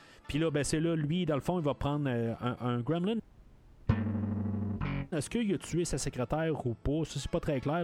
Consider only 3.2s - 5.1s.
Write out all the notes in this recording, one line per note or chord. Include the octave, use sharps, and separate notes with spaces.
G2 A3 A#3
F#1 C#3